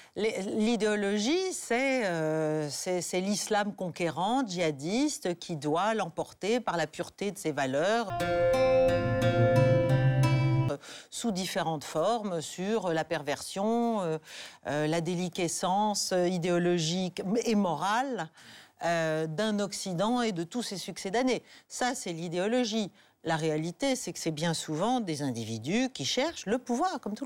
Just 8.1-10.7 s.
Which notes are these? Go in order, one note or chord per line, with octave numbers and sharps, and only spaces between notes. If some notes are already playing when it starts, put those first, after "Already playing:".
Already playing: A#2 F4
F3
C4
G#2 F3
A#2
A#2 F3
A#2
C#3 E4
C3 G3
A#2 E4